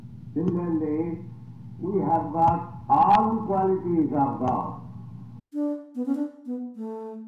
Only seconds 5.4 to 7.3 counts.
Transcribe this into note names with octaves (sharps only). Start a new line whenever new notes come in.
D4
B3
C#4
D4
B3
A3